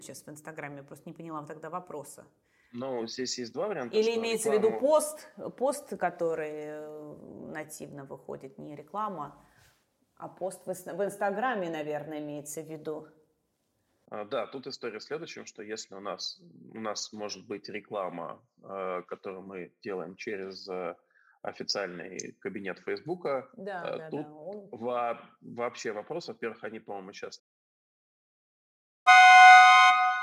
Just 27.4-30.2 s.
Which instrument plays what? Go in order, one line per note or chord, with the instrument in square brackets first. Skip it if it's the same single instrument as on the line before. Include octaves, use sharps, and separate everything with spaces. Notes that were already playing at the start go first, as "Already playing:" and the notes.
[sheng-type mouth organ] F#5 C6 D#6